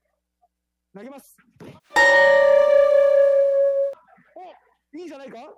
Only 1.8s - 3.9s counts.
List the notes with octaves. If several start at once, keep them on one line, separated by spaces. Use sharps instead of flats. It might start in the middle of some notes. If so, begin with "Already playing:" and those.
C#5 D5 A#5